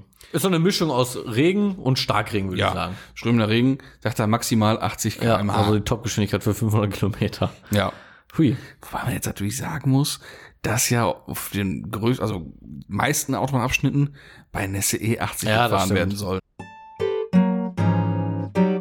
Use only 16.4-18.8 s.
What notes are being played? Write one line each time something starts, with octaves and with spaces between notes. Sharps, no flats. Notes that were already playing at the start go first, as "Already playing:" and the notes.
A5
G4 A4 B4 C5
F#3 A#3
G#2 E3 F3 C#4 D#4 A#5
F#3 G3 D#4 F#4 G4 D5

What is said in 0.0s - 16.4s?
Regen. Ist so eine Mischung aus Regen und Starkregen, würde ich Ja, sagen. strömender Regen, sagt er maximal 80 Ja, km/h. also die Topgeschwindigkeit für 500 Kilometer. ja. Hui. Wobei man jetzt natürlich sagen muss, dass ja auf den größten, also meisten Autobahnabschnitten bei Nässe eh 80 Ja, gefahren werden soll.